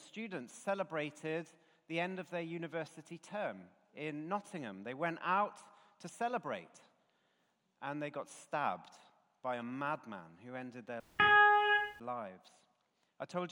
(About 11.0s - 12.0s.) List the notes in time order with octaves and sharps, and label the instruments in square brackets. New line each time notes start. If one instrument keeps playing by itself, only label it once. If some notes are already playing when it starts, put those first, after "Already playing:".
[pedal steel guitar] G#4